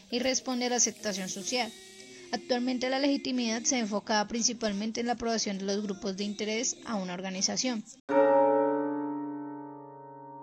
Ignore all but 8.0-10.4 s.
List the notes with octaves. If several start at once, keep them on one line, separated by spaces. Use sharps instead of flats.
C#3 D4 A4 A#4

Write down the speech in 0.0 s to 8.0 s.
y responde a la aceptación social. Actualmente la legitimidad se enfoca principalmente en la aprobación de los grupos de interés a una organización.